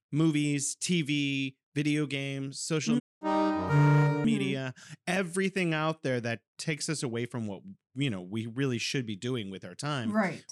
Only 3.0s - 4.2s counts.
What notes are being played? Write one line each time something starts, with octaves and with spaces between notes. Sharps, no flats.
G3 D#4
F#2
D3 A#4